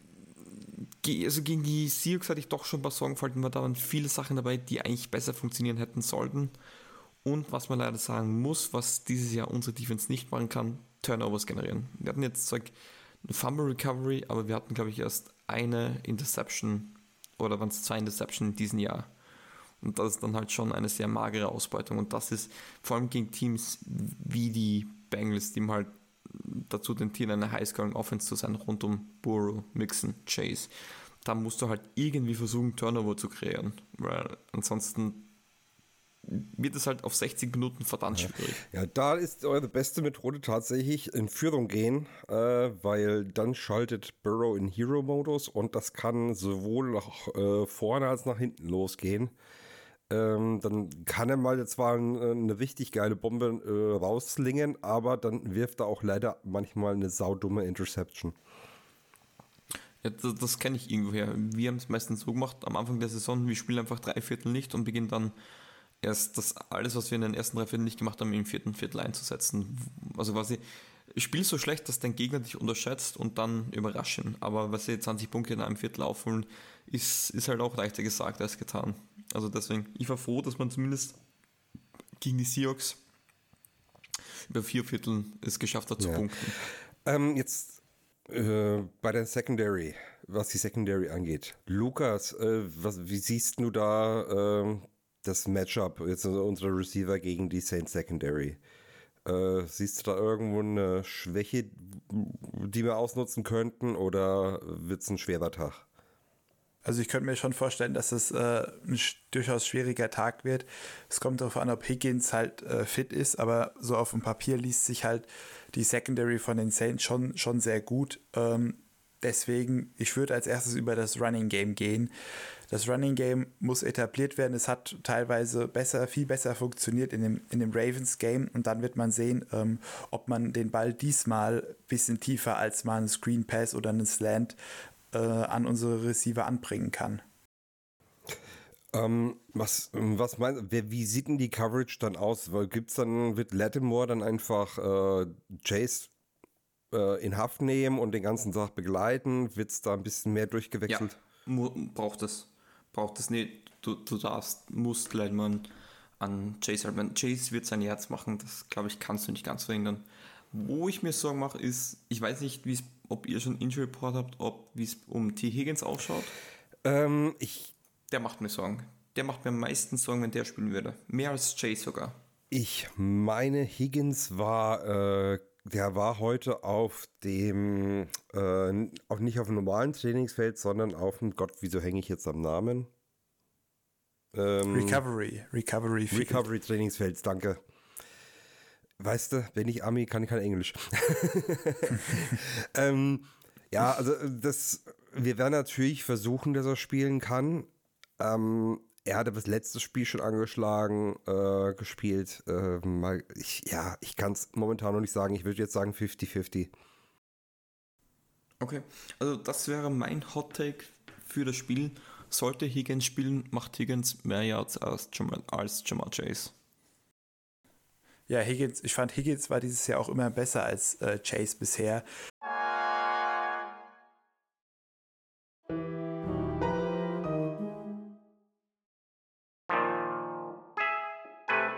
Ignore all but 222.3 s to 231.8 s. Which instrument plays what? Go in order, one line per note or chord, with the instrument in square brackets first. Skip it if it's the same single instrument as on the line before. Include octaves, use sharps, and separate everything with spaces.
[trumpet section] G#3 A#3 F4 C#5 F#5 G#5
[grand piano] E3 [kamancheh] E4 G4
[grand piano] D#1 D#4 [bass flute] F#3
[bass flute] F3 [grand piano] B4 A#5
[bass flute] D#3 [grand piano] D#5 D#6
[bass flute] G#3
[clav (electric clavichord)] A#2 D#3 F3
G#4 E5
C3 A3 B4 G#5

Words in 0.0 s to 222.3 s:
also gegen die Seahawks hatte ich doch schon ein paar Sorgenfalten, weil da waren viele Sachen dabei, die eigentlich besser funktionieren hätten sollten. Und was man leider sagen muss, was dieses Jahr unsere Defense nicht machen kann, Turnovers generieren. Wir hatten jetzt eine Fumble Recovery, aber wir hatten, glaube ich, erst eine Interception oder waren es zwei Interception in diesem Jahr. Und das ist dann halt schon eine sehr magere Ausbeutung. Und das ist vor allem gegen Teams wie die Bengals, die halt dazu tentieren, eine Highscoring Offense zu sein, rund um Burrow, Mixon, Chase. Da musst du halt irgendwie versuchen, Turnover zu kreieren, weil ansonsten wird es halt auf 60 Minuten verdammt schwierig. Ja, da ist eure beste Methode tatsächlich in Führung gehen, äh, weil dann schaltet Burrow in Hero-Modus und das kann sowohl nach äh, vorne als nach hinten losgehen. Ähm, dann kann er mal zwar ein, eine richtig geile Bombe äh, rausslingen, aber dann wirft er auch leider manchmal eine saudumme Interception. Ja, das, das kenne ich irgendwoher. Wir haben es meistens so gemacht, am Anfang der Saison, wir spielen einfach drei Viertel nicht und beginnen dann erst das alles, was wir in den ersten drei Vierteln nicht gemacht haben, im vierten Viertel einzusetzen. Also quasi, spiel so schlecht, dass dein Gegner dich unterschätzt und dann überraschen. Aber was sie 20 Punkte in einem Viertel aufholen, ist, ist halt auch leichter gesagt als getan. Also deswegen, ich war froh, dass man zumindest gegen die Seahawks über vier Viertel es geschafft hat zu ja. punkten. Ähm, jetzt äh, bei der Secondary, was die Secondary angeht. Lukas, äh, was, wie siehst du da äh, das Matchup, jetzt unsere Receiver gegen die Saints Secondary. Äh, siehst du da irgendwo eine Schwäche, die wir ausnutzen könnten oder wird es ein schwerer Tag? Also ich könnte mir schon vorstellen, dass es äh, ein durchaus schwieriger Tag wird. Es kommt darauf an, ob Higgins halt äh, fit ist, aber so auf dem Papier liest sich halt die Secondary von den Saints schon, schon sehr gut. Ähm, deswegen, ich würde als erstes über das Running Game gehen. Das Running Game muss etabliert werden. Es hat teilweise besser, viel besser funktioniert in dem, in dem Ravens Game und dann wird man sehen, ähm, ob man den Ball diesmal ein bisschen tiefer als mal einen Screen Pass oder einen Slant äh, an unsere Receiver anbringen kann. Ähm, was, was meinst du, wie sieht denn die Coverage dann aus? Weil gibt's dann, wird Lattimore dann einfach äh, Chase äh, in Haft nehmen und den ganzen Tag begleiten? Wird es da ein bisschen mehr durchgewechselt? Ja, braucht es. Braucht es nicht. Du, du darfst, musst Lattimore an Chase halten. Chase wird sein Herz machen, das glaube ich, kannst du nicht ganz verhindern. Wo ich mir Sorgen mache, ist, ich weiß nicht, wie es ob ihr schon Injury Report habt, ob wie es um T. Higgins ausschaut. Ähm, ich. Der macht mir Sorgen. Der macht mir am meisten Sorgen, wenn der spielen würde. Mehr als Chase sogar. Ich meine, Higgins war, äh, der war heute auf dem, äh, auch nicht auf dem normalen Trainingsfeld, sondern auf dem, Gott, wieso hänge ich jetzt am Namen? Ähm, Recovery, Recovery, Recovery Trainingsfeld, danke. Weißt du, wenn ich Ami, kann ich kein Englisch. ähm, ja, also das, wir werden natürlich versuchen, dass er spielen kann. Ähm, er hatte das letzte Spiel schon angeschlagen, äh, gespielt. Äh, mal, ich, ja, ich kann es momentan noch nicht sagen. Ich würde jetzt sagen 50-50. Okay, also das wäre mein Hot Take für das Spiel. Sollte Higgins spielen, macht Higgins mehr Yards als Jamal, als Jamal Chase. Ja, Higgins, ich fand Higgins war dieses Jahr auch immer besser als äh, Chase bisher.